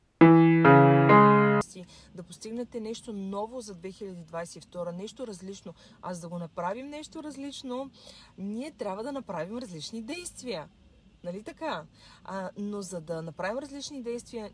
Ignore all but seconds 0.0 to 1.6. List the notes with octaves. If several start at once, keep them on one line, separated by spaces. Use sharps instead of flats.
E3
C#3
G#3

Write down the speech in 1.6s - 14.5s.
си, да постигнете нещо ново за 2022, нещо различно. А за да го направим нещо различно, ние трябва да направим различни действия. Нали така? А, но за да направим различни действия,